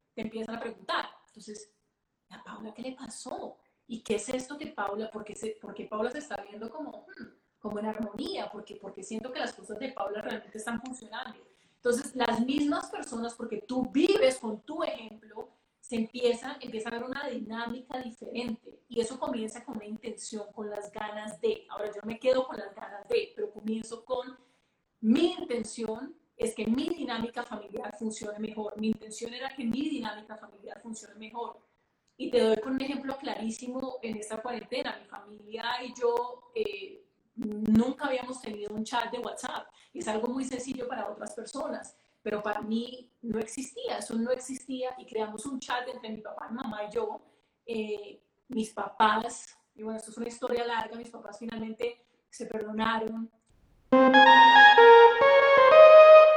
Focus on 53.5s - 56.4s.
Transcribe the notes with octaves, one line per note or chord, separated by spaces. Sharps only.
C4
G#5
A#5
G#5
A#4
C#5
C#5
C5
D#5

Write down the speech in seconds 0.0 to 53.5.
te empiezan a preguntar. Entonces, ¿a Paula qué le pasó? ¿Y qué es esto que Paula, porque, se, porque Paula se está viendo como, hmm, como en armonía? Porque, porque siento que las cosas de Paula realmente están funcionando. Entonces, las mismas personas, porque tú vives con tu ejemplo, se empieza, empieza a haber una dinámica diferente y eso comienza con una intención, con las ganas de. Ahora yo me quedo con las ganas de, pero comienzo con mi intención es que mi dinámica familiar funcione mejor. Mi intención era que mi dinámica familiar funcione mejor. Y te doy con un ejemplo clarísimo en esta cuarentena. Mi familia y yo eh, nunca habíamos tenido un chat de WhatsApp. Es algo muy sencillo para otras personas pero para mí no existía, eso no existía y creamos un chat entre mi papá, mamá y yo. Eh, mis papás, y bueno, esto es una historia larga, mis papás finalmente se perdonaron,